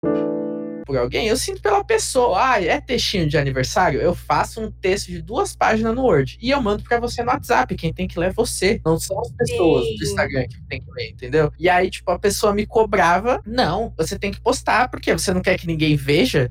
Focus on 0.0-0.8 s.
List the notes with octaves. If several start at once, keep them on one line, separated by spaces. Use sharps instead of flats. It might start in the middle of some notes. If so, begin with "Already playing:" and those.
E3 A3 D4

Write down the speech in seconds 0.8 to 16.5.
por alguém, eu sinto pela pessoa. Ah, é textinho de aniversário? Eu faço um texto de duas páginas no Word. E eu mando pra você no WhatsApp. Quem tem que ler é você. Não são as pessoas Sim. do Instagram que tem que ler, entendeu? E aí, tipo, a pessoa me cobrava. Não, você tem que postar, porque você não quer que ninguém veja?